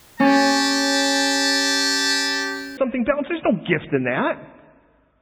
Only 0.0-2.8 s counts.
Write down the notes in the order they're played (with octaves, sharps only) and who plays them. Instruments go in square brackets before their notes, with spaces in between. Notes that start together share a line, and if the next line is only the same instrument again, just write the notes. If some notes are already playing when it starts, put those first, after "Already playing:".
[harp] C#4 [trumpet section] G4 A5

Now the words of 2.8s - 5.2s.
something balanced. There's no gift in that.